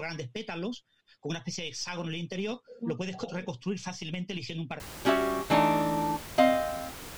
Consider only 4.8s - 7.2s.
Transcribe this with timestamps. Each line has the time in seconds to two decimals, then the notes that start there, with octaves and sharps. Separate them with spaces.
5.05 G3 C#4 F#4 G4 E5
5.50 E3 A3 D4 D#4
6.38 C4 D#5 F5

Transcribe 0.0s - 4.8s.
grandes pétalos, con una especie de hexágono en el interior, lo puedes reconstruir fácilmente eligiendo un par